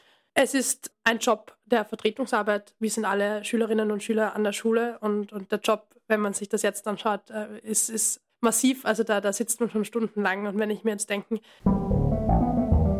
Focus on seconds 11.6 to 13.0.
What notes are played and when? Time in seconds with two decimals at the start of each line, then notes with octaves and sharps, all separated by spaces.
11.66 G3
11.90 D1
12.11 A3
12.28 A1
12.41 B3
12.57 A3
12.71 D#2
12.85 G3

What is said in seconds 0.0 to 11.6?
Es ist ein Job der Vertretungsarbeit. Wir sind alle Schülerinnen und Schüler an der Schule und, und der Job, wenn man sich das jetzt anschaut, äh, ist, ist massiv. Also da, da sitzt man schon stundenlang. Und wenn ich mir jetzt denken